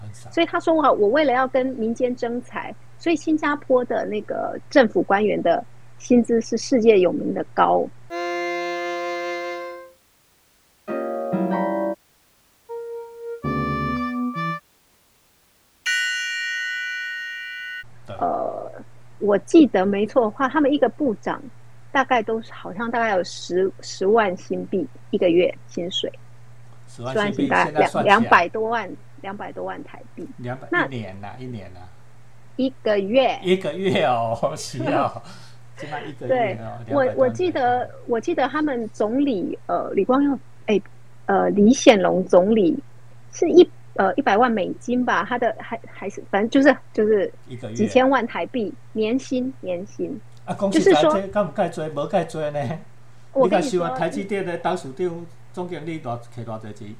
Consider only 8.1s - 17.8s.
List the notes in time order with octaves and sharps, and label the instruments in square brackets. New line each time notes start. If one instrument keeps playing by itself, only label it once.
[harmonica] F4 C5
[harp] A#3 C#4 F4 G4 D#5
F#3 G3 E4 F4
D5 G5 A#5 B5 C#6
[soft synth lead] A#4
[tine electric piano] D2 C#3 [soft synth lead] B3 [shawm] D5
[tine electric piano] D6
[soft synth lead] E3 [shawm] D5
[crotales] F#6 A#6 B6 D7 F7 F#7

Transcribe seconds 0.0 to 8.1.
所以他说：‘我我为了要跟民间争财，所以新加坡的那个政府官员的。’”薪资是世界有名的高，